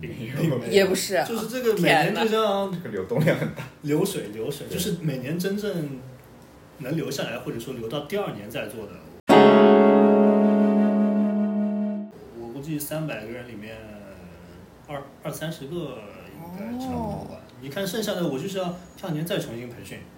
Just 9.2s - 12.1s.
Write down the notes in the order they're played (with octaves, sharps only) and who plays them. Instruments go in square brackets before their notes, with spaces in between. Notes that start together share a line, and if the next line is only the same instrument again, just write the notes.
[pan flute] G#3 [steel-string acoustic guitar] A3 D#4 F#4 [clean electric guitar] C#4 G#4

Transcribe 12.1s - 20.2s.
我我估计三百个人里面二二三十个应该差不多吧。你看剩下的，我就是要第二年再重新培训